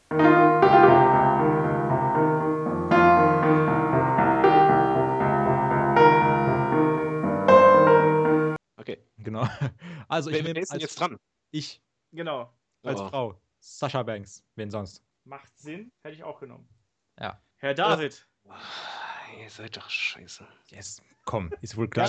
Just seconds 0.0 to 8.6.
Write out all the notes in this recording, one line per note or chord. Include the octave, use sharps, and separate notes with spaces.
D#3
D#4
F4
D#3
C#2 G4
F4
C3 G4
C#2
D#3
C#2
C3
D#3
D#3
F2
F2 F4
D#3
D#3
C2
C3
C2
D#3 G4
C2
C3
C#2
C3
C#2
D#3 A#4
C#2
C3
D#3
D#3
G2
G2 C5
D#3
A#4
D#3
D#3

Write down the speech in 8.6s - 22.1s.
Okay. Genau. Also ich nehme. Wer ist denn jetzt dran? Ich. Genau. Als oh. Frau. Sascha Banks. Wen sonst? Macht Sinn. Hätte ich auch genommen. Ja. Herr David. Oh. Ihr seid doch scheiße. Yes. Komm, ist wohl klar.